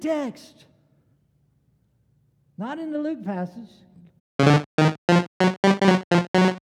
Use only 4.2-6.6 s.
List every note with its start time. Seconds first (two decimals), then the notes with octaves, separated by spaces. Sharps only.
4.39 C#3
4.47 D3
4.78 D#3
5.09 F3
5.40 F#3
5.64 G3
5.81 G3
5.88 F#3
6.11 F3
6.35 F#3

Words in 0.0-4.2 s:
text. Not in the Luke passage.